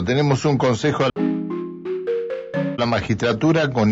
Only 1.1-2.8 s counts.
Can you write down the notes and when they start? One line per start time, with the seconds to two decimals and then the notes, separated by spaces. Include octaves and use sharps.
1.16 F3 G#3 C4 D#4 G#4
1.50 F4
1.85 F#4
2.07 A#4
2.30 C5
2.54 D#3 F#3 C#4 C#5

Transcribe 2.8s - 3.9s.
la magistratura con